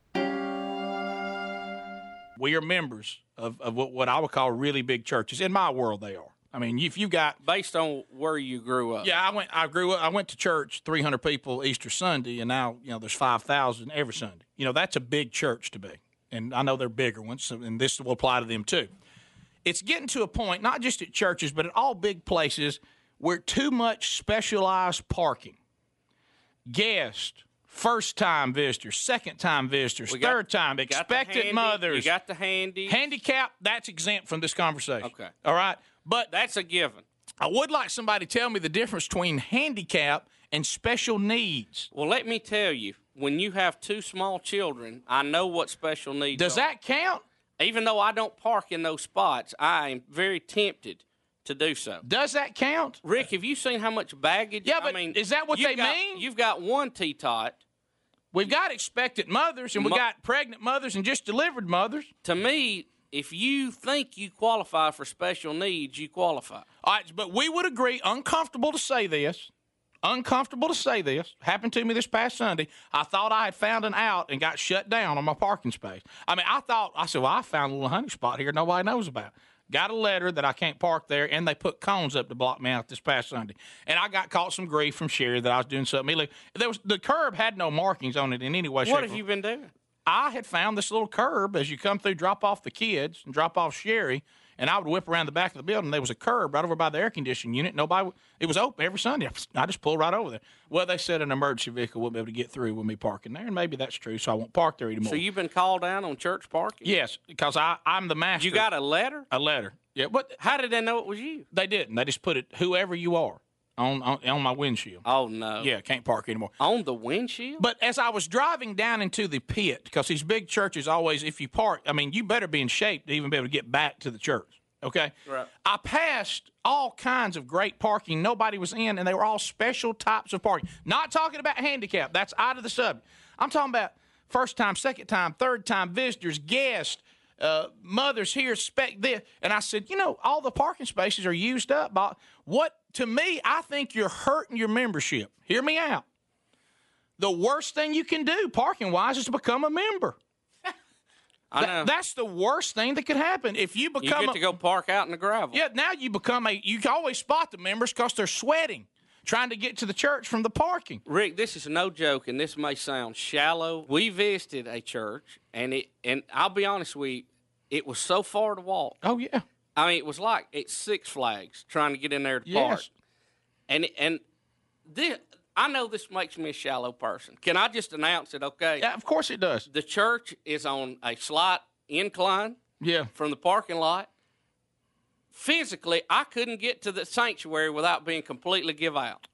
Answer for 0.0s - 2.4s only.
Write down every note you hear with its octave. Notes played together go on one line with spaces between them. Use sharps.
G3 C#4 G4 F5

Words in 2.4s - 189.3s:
We are members of, of what, what I would call really big churches. In my world, they are. I mean, if you got based on where you grew up. Yeah, I went. I grew up. I went to church, 300 people Easter Sunday, and now you know there's 5,000 every Sunday. You know that's a big church to be, and I know they're bigger ones, and this will apply to them too. It's getting to a point, not just at churches, but at all big places, where too much specialized parking, guests, first time visitors, second time visitors, got- third time, expected handy- mothers. You got the handy. handicap. That's exempt from this conversation. Okay. All right, but that's a given. I would like somebody to tell me the difference between handicap and special needs. Well, let me tell you, when you have two small children, I know what special needs. Does are. that count? Even though I don't park in those spots, I am very tempted to do so. Does that count, Rick? Have you seen how much baggage? Yeah, but I mean, is that what they got- mean? You've got one T tot. We've got expectant mothers, and we got pregnant mothers, and just delivered mothers. To me, if you think you qualify for special needs, you qualify. All right, but we would agree. Uncomfortable to say this. Uncomfortable to say this. Happened to me this past Sunday. I thought I had found an out and got shut down on my parking space. I mean, I thought I said, "Well, I found a little honey spot here nobody knows about." Got a letter that I can't park there, and they put cones up to block me out this past Sunday. And I got caught some grief from Sherry that I was doing something illegal. There was the curb had no markings on it in any way. What have you been doing? I had found this little curb as you come through, drop off the kids and drop off Sherry, and I would whip around the back of the building. There was a curb right over by the air conditioning unit. Nobody, it was open every Sunday. I just pulled right over there. Well, they said an emergency vehicle wouldn't be able to get through with me parking there, and maybe that's true. So I won't park there anymore. So you've been called down on church parking? yes, because I I'm the master. You got a letter? a letter. Yeah, but How did they know it was you? they didn't. They just put it whoever you are on on, on my windshield. Oh no! Yeah, can't park anymore. On the windshield? But as I was driving down into the pit, because these big churches always, if you park, I mean, you better be in shape to even be able to get back to the church. Okay. Right. I passed all kinds of great parking. Nobody was in, and they were all special types of parking. Not talking about handicap. That's out of the subject. I'm talking about first time, second time, third time visitors, guests, uh, mothers here, spec this. And I said, you know, all the parking spaces are used up. Bob. What to me, I think you're hurting your membership. Hear me out. The worst thing you can do, parking wise, is to become a member. I know. that's the worst thing that could happen if you become, you get a- to go park out in the gravel. yeah, now you become a. You can always spot the members because they're sweating, trying to get to the church from the parking. Rick, this is no joke, and this may sound shallow. We visited a church, and it, and I'll be honest with you, it was so far to walk. Oh yeah, I mean, it was like it's Six Flags trying to get in there to Yes. park. And and this, I know this makes me a shallow person. Can I just announce it? Okay. yeah. Of course it does. The church is on a slight incline Yeah. from the parking lot. Physically, I couldn't get to the sanctuary without being completely give out.